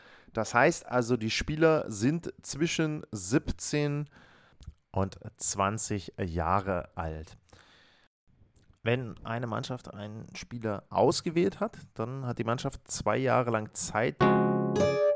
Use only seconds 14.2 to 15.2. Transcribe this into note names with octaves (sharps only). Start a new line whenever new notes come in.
C#3 F3 G#3 C4 F#4
G#4 D5